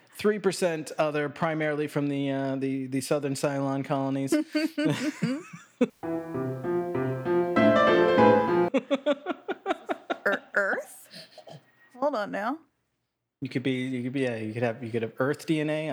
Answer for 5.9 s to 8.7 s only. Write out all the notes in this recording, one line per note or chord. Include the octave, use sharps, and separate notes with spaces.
E3
C3
F3
C3
F3
A2 C5 E5
D5
F3 A4 C5
C5
A2 G#4 B4
F3